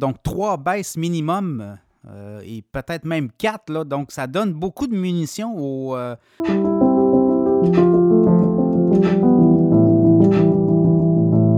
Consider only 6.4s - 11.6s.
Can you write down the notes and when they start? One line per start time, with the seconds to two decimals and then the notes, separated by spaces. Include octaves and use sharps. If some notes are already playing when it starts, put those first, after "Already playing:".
Already playing: E4
6.48 G3
6.64 E4
6.81 C4
6.97 G4
7.13 C4
7.29 E4
7.46 G4
7.62 F3
7.77 F4
7.94 F4
8.10 A3
8.27 F3
8.42 F3
8.58 C4
8.75 F3
8.91 G3
9.07 G3
9.23 B3
9.38 E3
9.55 B3
9.72 A2
9.87 A2
10.04 E3
10.20 G3
10.36 E3
10.52 E3
10.68 E3
10.84 E3
11.00 E3
11.16 A2
11.32 A2